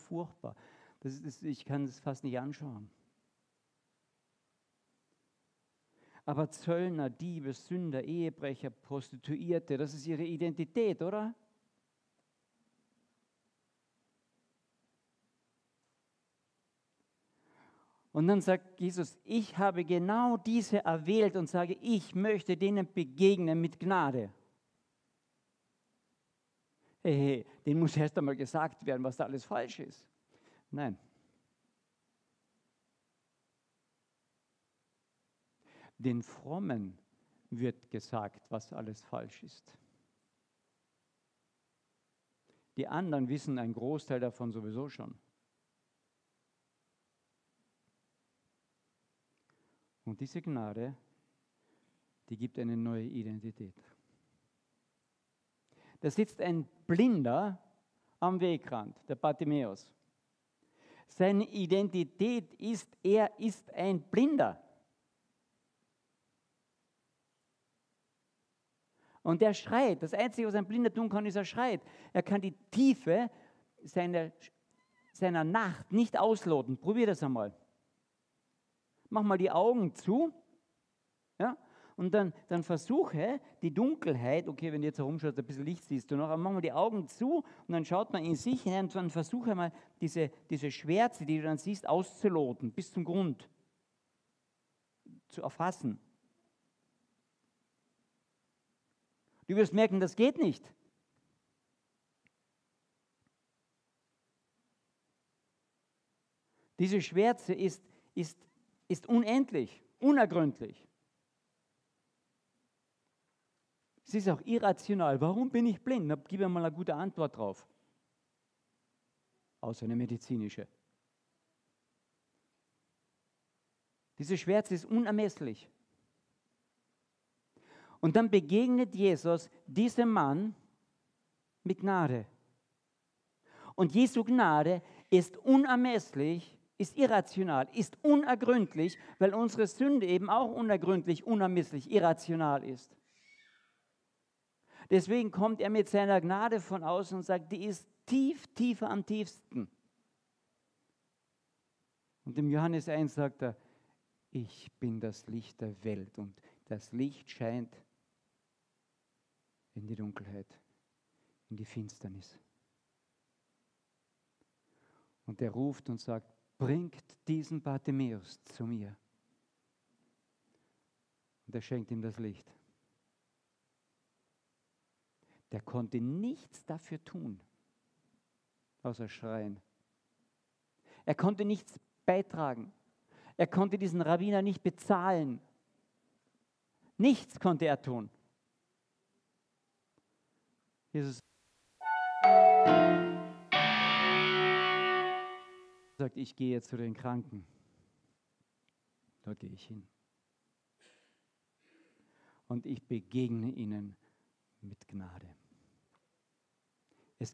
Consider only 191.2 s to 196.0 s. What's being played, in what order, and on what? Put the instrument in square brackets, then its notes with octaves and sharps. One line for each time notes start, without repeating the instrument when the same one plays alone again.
[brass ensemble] F#5 A5
[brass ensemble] G3 A4 E5 [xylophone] F#5
[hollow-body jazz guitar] F3 D#4 F4
[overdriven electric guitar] F#4 D5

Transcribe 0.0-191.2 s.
furchtbar, das ist, ich kann es fast nicht anschauen. Aber Zöllner, Diebe, Sünder, Ehebrecher, Prostituierte, das ist ihre Identität, oder? Und dann sagt Jesus, ich habe genau diese erwählt und sage, ich möchte denen begegnen mit Gnade. Hey, hey, denen muss erst einmal gesagt werden, was da alles falsch ist. Nein, Den Frommen wird gesagt, was alles falsch ist. Die anderen wissen einen Großteil davon sowieso schon. Und diese Gnade, die gibt eine neue Identität. Da sitzt ein Blinder am Wegrand, der Bartimäus. Seine Identität ist, er ist ein Blinder. Und der schreit. Das Einzige, was ein Blinder tun kann, ist, er schreit. Er kann die Tiefe seiner, seiner Nacht nicht ausloten. Probier das einmal. Mach mal die Augen zu. Ja? Und dann, dann versuche die Dunkelheit, okay, wenn du jetzt herumschaust, ein bisschen Licht siehst du noch, aber mach mal die Augen zu und dann schaut man in sich hinein und dann versuche mal diese, diese Schwärze, die du dann siehst, auszuloten, bis zum Grund zu erfassen. Du wirst merken, das geht nicht. Diese Schwärze ist, ist, ist unendlich, unergründlich. Es ist auch irrational. Warum bin ich blind? Da gib mir mal eine gute Antwort drauf. Außer eine medizinische. Diese Schwärze ist unermesslich. Und dann begegnet Jesus diesem Mann mit Gnade. Und Jesu Gnade ist unermesslich, ist irrational, ist unergründlich, weil unsere Sünde eben auch unergründlich, unermesslich, irrational ist. Deswegen kommt er mit seiner Gnade von außen und sagt, die ist tief, tiefer am tiefsten. Und im Johannes 1 sagt er, ich bin das Licht der Welt und das Licht scheint in die Dunkelheit, in die Finsternis. Und er ruft und sagt, bringt diesen Bartimäus zu mir. Und er schenkt ihm das Licht. Der konnte nichts dafür tun, außer schreien. Er konnte nichts beitragen. Er konnte diesen Rabbiner nicht bezahlen. Nichts konnte er tun. Jesus